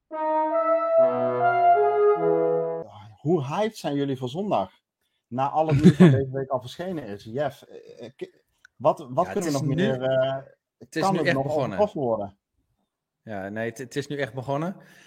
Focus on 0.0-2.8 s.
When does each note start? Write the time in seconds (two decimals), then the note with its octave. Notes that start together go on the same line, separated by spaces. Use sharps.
0.12 D#4
0.51 E5
0.98 B2
1.41 F5
1.75 G#4
2.16 E3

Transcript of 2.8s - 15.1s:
hoe hyped zijn jullie voor zondag? Na alle nieuws van deze week al verschenen is. Jeff, uh, wat, wat ja, kunnen we nog nu, meer... het is nu het echt begonnen. worden? Ja, nee, het, het, is nu echt begonnen.